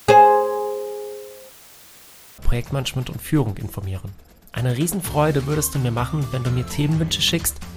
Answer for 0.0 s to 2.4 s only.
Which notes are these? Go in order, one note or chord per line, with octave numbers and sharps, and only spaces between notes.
G#4 C5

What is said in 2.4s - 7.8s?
Projektmanagement und Führung informieren. Eine Riesenfreude würdest du mir machen, wenn du mir Themenwünsche schickst,